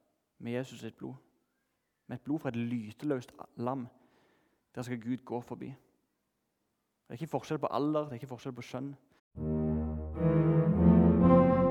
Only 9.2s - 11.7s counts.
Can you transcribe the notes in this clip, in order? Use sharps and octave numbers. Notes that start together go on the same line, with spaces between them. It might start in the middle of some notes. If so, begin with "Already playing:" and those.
D#2
D#3 E3 G#3
E2 F3 A3
F#1 F3 C4